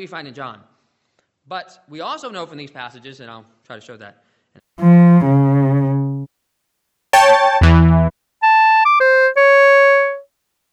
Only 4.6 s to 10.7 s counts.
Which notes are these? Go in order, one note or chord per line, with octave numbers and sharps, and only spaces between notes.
F3
C#3
C#5 G5 A5
E2 E3
A5
D6
C5
C#5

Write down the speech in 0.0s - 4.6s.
we find in John. But we also know from these passages, and I'll try to show that in